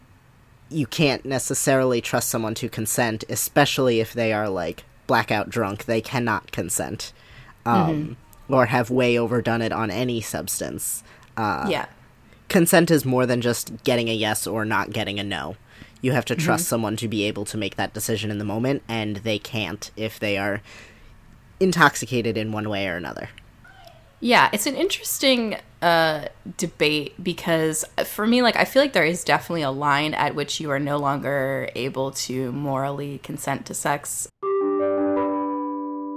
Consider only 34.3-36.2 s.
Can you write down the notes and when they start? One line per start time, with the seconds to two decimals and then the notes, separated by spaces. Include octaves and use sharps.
34.43 G4 D6
34.61 D4
34.79 D5
34.98 D4
35.16 B4 B5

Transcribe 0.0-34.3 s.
you can't necessarily trust someone to consent, especially if they are like blackout drunk. They cannot consent, um, mm-hmm. or have way overdone it on any substance. Uh, yeah consent is more than just getting a yes or not getting a no. You have to trust mm-hmm. someone to be able to make that decision in the moment, and they can't if they are intoxicated in one way or another. Yeah, it's an interesting uh, debate because for me, like, I feel like there is definitely a line at which you are no longer able to morally consent to sex